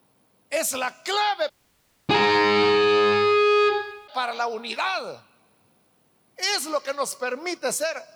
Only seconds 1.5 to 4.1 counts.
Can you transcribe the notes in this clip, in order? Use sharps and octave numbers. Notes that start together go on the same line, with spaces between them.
G#4 A#5